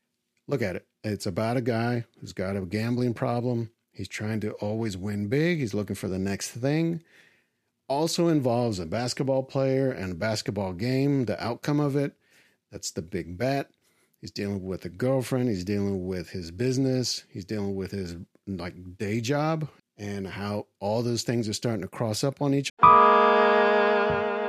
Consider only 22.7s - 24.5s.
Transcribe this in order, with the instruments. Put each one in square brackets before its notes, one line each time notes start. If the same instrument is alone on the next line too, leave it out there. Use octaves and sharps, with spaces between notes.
[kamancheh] G#3 A#3 [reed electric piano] B5 D6 D#6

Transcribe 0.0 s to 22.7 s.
Look at it. It's about a guy who's got a gambling problem. He's trying to always win big. He's looking for the next thing. Also involves a basketball player and a basketball game, the outcome of it. That's the big bet. He's dealing with a girlfriend. He's dealing with his business. He's dealing with his like day job and how all those things are starting to cross up on each